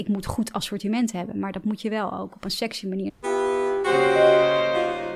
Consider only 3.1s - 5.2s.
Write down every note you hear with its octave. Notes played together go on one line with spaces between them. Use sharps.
B3 E4 F4 G4
C#3 A#3 F#4 G4 C5
D#5
G3 D#4 F4 F#4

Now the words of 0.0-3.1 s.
Ik moet goed assortiment hebben, maar dat moet je wel ook op een sexy manier